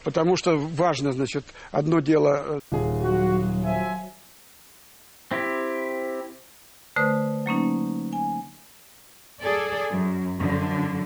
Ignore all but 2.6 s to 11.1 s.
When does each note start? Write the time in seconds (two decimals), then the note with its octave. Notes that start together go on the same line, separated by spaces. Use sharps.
2.72 D#1 G#4
3.02 F#3 F#4
3.64 F3 E5 G#5
5.31 C4 E4 G4
6.96 D3 A3 B4 C5 D#6
7.46 F#3 A#3 C#4 D#4
8.13 G#5
9.41 G#4 A4 D5
9.92 F#2
10.39 F#2 D3 F3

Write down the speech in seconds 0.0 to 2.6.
потому что важно, значит, одно дело